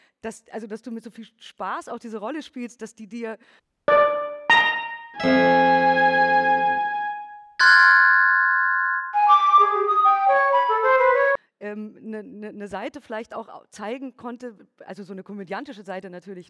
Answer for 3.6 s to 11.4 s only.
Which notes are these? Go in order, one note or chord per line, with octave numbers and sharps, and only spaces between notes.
D5
A#5
F2 E5 G#5
C6 F6 F#6 G#6 A6
G#5
D6
G#4
G4
D#6
G5
C#5
B5
A4
C5
B4
C#5